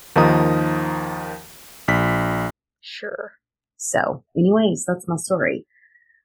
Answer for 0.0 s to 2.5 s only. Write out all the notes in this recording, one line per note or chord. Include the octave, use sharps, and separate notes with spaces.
D#2 D#3 F3 D#4 A#5 D#6
A#1 B6